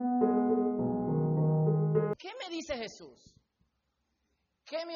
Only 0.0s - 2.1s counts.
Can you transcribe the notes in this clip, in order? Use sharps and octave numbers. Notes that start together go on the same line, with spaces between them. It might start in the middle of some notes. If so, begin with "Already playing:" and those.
Already playing: B3
G#3
G#3
B1
D#3
D#3
G#3
G#3